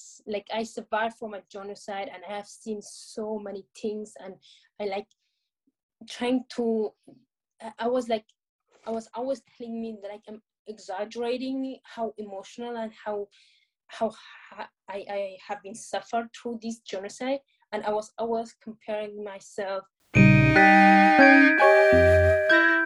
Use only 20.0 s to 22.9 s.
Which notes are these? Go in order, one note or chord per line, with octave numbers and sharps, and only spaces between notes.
A#1 C#3 G3 D#4 D7 D#7
G3 G5 F#6 A6 B6
C#4 G6 G#6 D7
G4 C#5 D#5 G#5
F2
E4 G6 G#6 A#6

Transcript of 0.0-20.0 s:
like I survived from a genocide and I have seen so many things and I like trying to I was like I was always telling me that like I'm exaggerating how emotional and how how I, I have been suffered through this genocide and I was always comparing myself